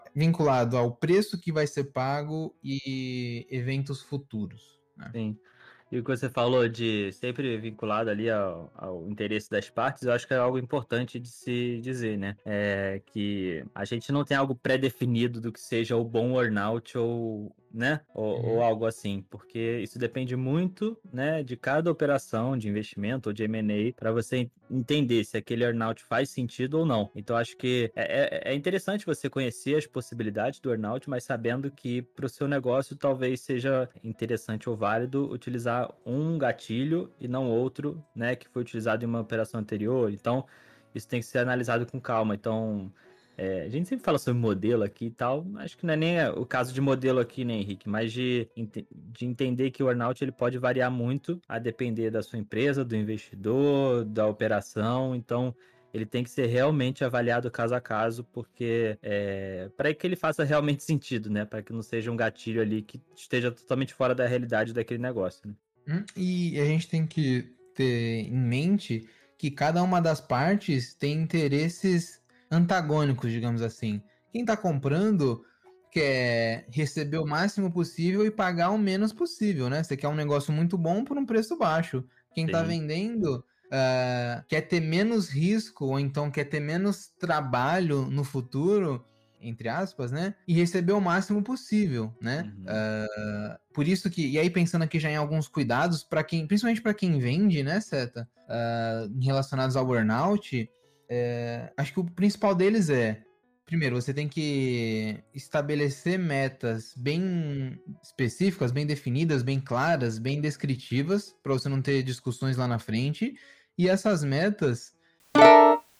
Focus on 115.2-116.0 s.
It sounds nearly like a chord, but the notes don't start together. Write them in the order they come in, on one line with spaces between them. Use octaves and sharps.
D4 A4 E5 A#4